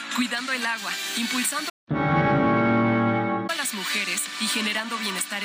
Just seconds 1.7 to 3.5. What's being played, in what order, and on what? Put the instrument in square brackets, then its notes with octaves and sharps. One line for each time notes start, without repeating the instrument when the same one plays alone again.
[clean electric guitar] D2 D3 [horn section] A2 G3 C#4
[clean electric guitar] E2 E3
C#2 C#3
A#2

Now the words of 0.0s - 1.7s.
cuidando el agua, impulsando